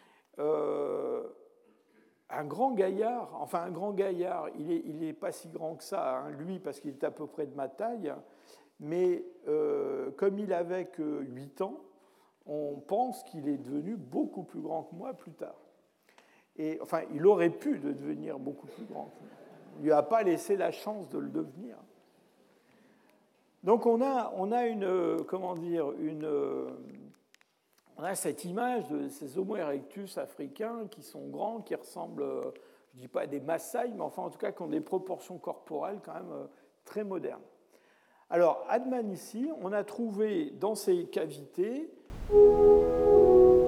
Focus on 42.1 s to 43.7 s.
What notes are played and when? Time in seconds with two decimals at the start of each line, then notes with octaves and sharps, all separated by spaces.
42.31 E3 B3 G#4
42.71 G#4
43.09 F#4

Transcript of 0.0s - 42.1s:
Euh, un grand gaillard, enfin un grand gaillard, il n'est est pas si grand que ça, hein, lui, parce qu'il est à peu près de ma taille, mais euh, comme il avait que 8 ans, on pense qu'il est devenu beaucoup plus grand que moi plus tard. Et enfin, il aurait pu devenir beaucoup plus grand que moi. Ne lui a pas laissé la chance de le devenir. Donc on a, on a une, euh, comment dire, une, euh, on a cette image de ces Homo erectus africains qui sont grands, qui ressemblent, euh, je ne dis pas à des Maasai, mais enfin en tout cas qui ont des proportions corporelles quand même très modernes. Alors, à ici, on a trouvé dans ces cavités